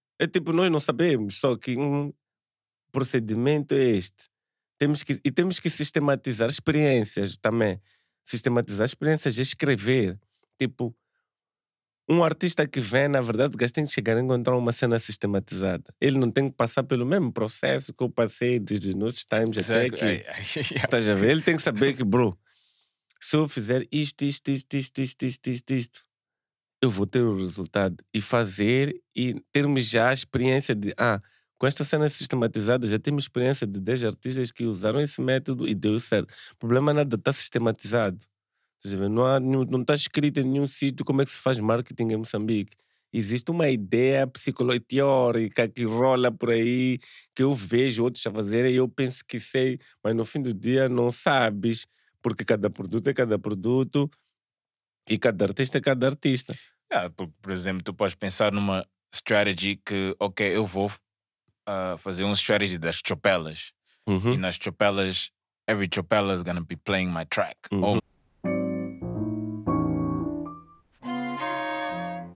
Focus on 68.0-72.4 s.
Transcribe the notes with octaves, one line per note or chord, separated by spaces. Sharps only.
G#2 F#3 C4 D5 C#7
A#1
A2 D#4
A1 E2 D#3 C#4 D#4 C#6
E3 D4
D6
C#3 B3 F4 C6
D#4 C#5 F5
F2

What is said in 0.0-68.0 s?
É tipo, nós não sabemos, só que um procedimento é este. Temos que, e temos que sistematizar experiências também. Sistematizar experiências, escrever. Tipo, um artista que vem, na verdade, o gajo tem que chegar a encontrar uma cena sistematizada. Ele não tem que passar pelo mesmo processo que eu passei desde os nossos times até aqui. Estás a ver? Ele tem que saber que, bro, se eu fizer isto, isto, isto, isto, isto, isto, isto, isto, eu vou ter o resultado. E fazer e termos já a experiência de, ah, com esta cena sistematizada, já temos experiência de 10 artistas que usaram esse método e deu certo. O problema é nada, está sistematizado. Estás a ver? Não, há nenhum- não está escrito em nenhum sítio como é que se faz marketing em Moçambique. Existe uma ideia psicológica teórica que rola por aí, que eu vejo outros a fazerem e eu penso que sei, mas no fim do dia não sabes, porque cada produto é cada produto e cada artista é cada artista. Yeah, por, por exemplo, tu podes pensar numa strategy que, ok, eu vou ah, fazer uma strategy das chopelas. Uhum. E nas chopelas, every chopela is gonna be playing my track or Uhum.